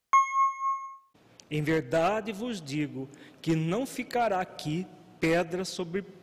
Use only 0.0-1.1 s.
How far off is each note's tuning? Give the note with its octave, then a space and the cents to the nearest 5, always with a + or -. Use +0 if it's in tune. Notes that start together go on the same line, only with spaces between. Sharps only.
C#6 -40